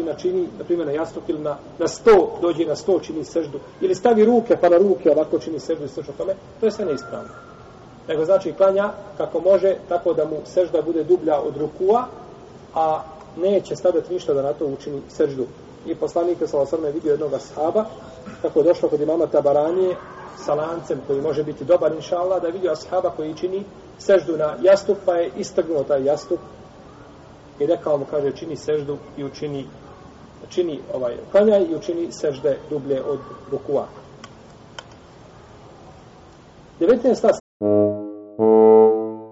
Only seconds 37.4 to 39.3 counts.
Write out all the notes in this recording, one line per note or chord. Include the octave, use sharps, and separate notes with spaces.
G#2
A2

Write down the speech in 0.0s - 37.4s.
načini, na primjer na jastuk ili na, na sto, dođe na sto čini seždu, ili stavi ruke pa na ruke ovako čini seždu i slično tome, to je sve neispravno. Nego znači klanja kako može, tako da mu sežda bude dublja od rukua, a neće staviti ništa da na to učini seždu. I poslanik je sa vidio jednog ashaba, kako je došlo kod imama Tabaranije, sa lancem koji može biti dobar inša Allah, da je vidio ashaba koji čini seždu na jastup, pa je istrgnuo taj jastup i rekao mu, kaže, čini seždu i učini čini ovaj klanjaj i učini sežde dublje od rukua. 19.